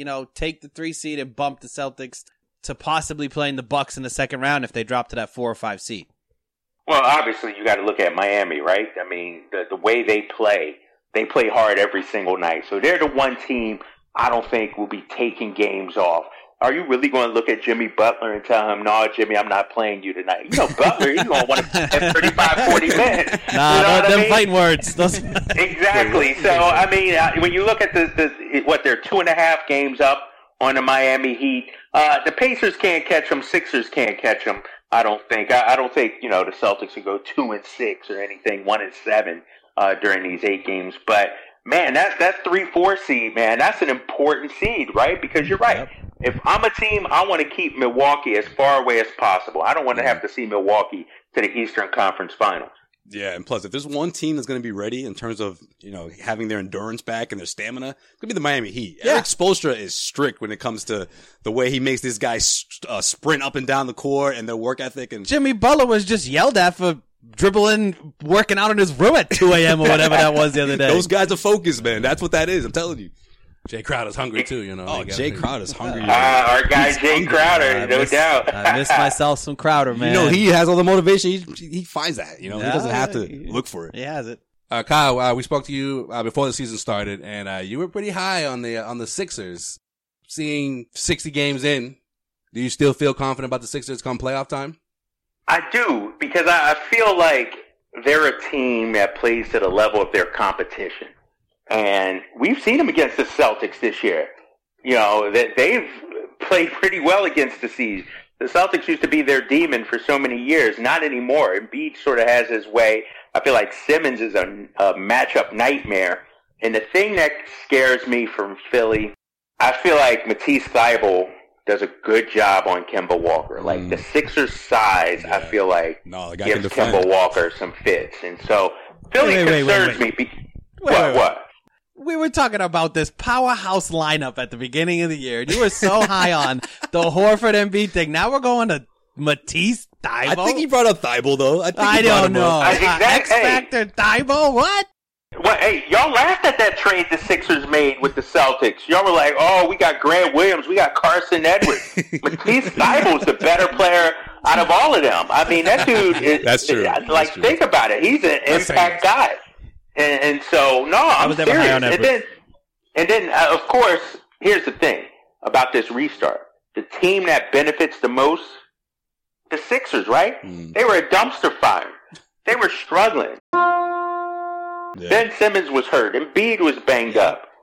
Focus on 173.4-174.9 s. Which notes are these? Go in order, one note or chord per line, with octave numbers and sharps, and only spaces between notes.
F4